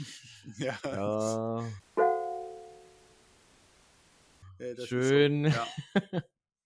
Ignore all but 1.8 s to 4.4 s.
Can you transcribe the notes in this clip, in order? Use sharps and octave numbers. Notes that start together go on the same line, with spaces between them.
F#4 A4 C5 F5 F#5